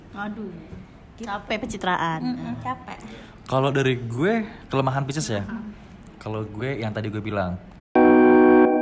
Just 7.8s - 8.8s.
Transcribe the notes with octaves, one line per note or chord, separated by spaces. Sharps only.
B3 D#4 F#4 G5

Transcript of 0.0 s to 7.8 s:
Aduh. Capek pencitraan. Mm-mm, capek. Kalau dari gue kelemahan Pisces ya. kalau gue yang tadi gue bilang